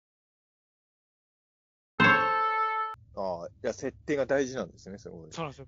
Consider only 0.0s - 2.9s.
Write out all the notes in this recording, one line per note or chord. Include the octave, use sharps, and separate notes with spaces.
A4 C5 C#5